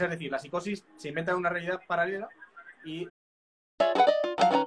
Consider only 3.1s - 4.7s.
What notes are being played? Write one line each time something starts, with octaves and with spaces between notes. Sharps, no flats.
F4 G#4 C#5 D5 E5
F#4 G#4 A4 B4 F#5
D5 D#5
F4
F3 F#3 G#4 F5
D#3 C#4 F4 B4 A#5